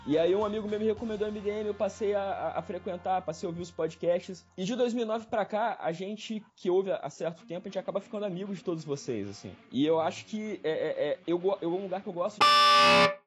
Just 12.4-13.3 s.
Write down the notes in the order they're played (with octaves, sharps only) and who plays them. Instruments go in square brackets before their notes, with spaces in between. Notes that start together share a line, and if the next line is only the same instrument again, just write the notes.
[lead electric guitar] G#4 D5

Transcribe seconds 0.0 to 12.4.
E aí um amigo meu me recomendou o MDM, eu passei a, a- a frequentar, passei a ouvir os podcasts, e de 2009 pra cá, a gente que ouve há certo tempo, a gente acaba ficando amigo de todos vocês, assim. E eu acho que é, é, é, eu, eu é um lugar que eu gosto